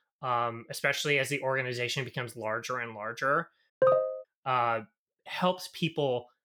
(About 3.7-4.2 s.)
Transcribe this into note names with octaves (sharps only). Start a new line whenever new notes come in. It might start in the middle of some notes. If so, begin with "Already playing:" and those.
C5
D#6
D#5